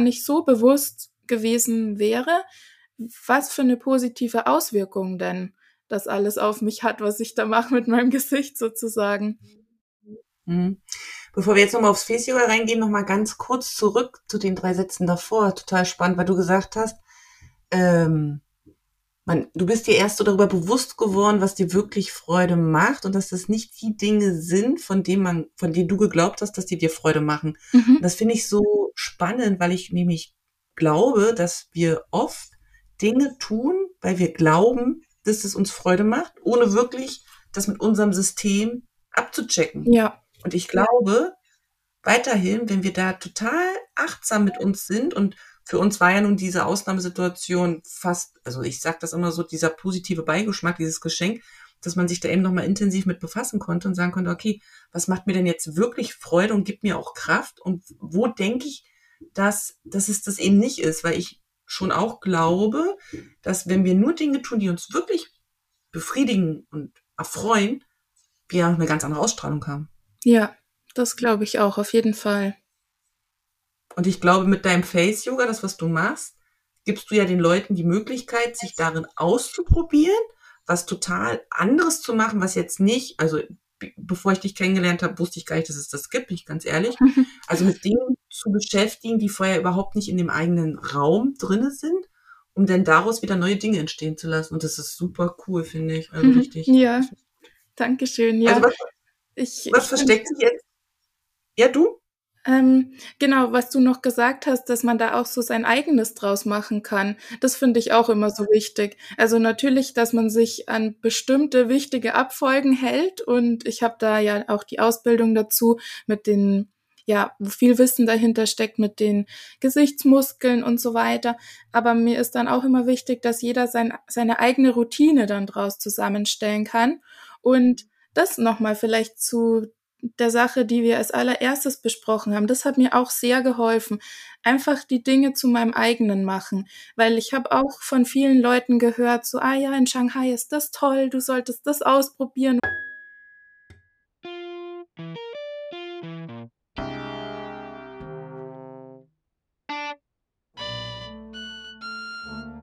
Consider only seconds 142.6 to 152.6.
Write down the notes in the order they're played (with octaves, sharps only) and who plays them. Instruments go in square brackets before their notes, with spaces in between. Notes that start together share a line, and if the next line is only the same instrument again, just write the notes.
[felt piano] G#6
[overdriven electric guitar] F4
E3
A#4
D5
F4
E3
A#2
[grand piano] C2 [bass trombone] G#3 [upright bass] D4 [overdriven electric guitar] G4
[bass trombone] C3 [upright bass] D#3
[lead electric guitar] D4
[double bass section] B1 A#2 [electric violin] D5 B5
[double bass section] A3
[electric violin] F#6
F6
[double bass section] D2 A3 A#3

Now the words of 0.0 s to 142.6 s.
nicht so bewusst gewesen wäre, was für eine positive Auswirkung denn das alles auf mich hat, was ich da mache mit meinem Gesicht sozusagen. Mhm. Bevor wir jetzt nochmal aufs Face Yoga reingehen, nochmal ganz kurz zurück zu den drei Sätzen davor. Total spannend, weil du gesagt hast, ähm, man, du bist dir erst so darüber bewusst geworden, was dir wirklich Freude macht und dass das nicht die Dinge sind, von denen man, von denen du geglaubt hast, dass die dir Freude machen. Mhm. Das finde ich so spannend, weil ich nämlich glaube, dass wir oft Dinge tun, weil wir glauben, dass es uns Freude macht, ohne wirklich das mit unserem System abzuchecken. Ja. Und ich glaube, weiterhin, wenn wir da total achtsam mit uns sind und für uns war ja nun diese Ausnahmesituation fast, also ich sage das immer so, dieser positive Beigeschmack, dieses Geschenk, dass man sich da eben nochmal intensiv mit befassen konnte und sagen konnte, okay, was macht mir denn jetzt wirklich Freude und gibt mir auch Kraft und wo denke ich, dass, dass es das eben nicht ist, weil ich schon auch glaube, dass wenn wir nur Dinge tun, die uns wirklich befriedigen und erfreuen, wir eine ganz andere Ausstrahlung haben. Ja, das glaube ich auch, auf jeden Fall. Und ich glaube, mit deinem Face-Yoga, das, was du machst, gibst du ja den Leuten die Möglichkeit, sich darin auszuprobieren, was total anderes zu machen, was jetzt nicht, also bevor ich dich kennengelernt habe, wusste ich gar nicht, dass es das gibt, bin ich ganz ehrlich. Also mit Dingen zu beschäftigen, die vorher überhaupt nicht in dem eigenen Raum drinne sind, um dann daraus wieder neue Dinge entstehen zu lassen. Und das ist super cool, finde ich. Also richtig. Ja, Dankeschön. Ja. Also was, ich, was ich versteckt sich jetzt? Ja, du? Ähm, genau, was du noch gesagt hast, dass man da auch so sein eigenes draus machen kann, das finde ich auch immer so wichtig. Also natürlich, dass man sich an bestimmte wichtige Abfolgen hält und ich habe da ja auch die Ausbildung dazu mit den ja, wo viel Wissen dahinter steckt mit den Gesichtsmuskeln und so weiter. Aber mir ist dann auch immer wichtig, dass jeder sein, seine eigene Routine dann draus zusammenstellen kann und das nochmal vielleicht zu der Sache, die wir als allererstes besprochen haben. Das hat mir auch sehr geholfen. Einfach die Dinge zu meinem eigenen machen, weil ich habe auch von vielen Leuten gehört, so, ah ja, in Shanghai ist das toll, du solltest das ausprobieren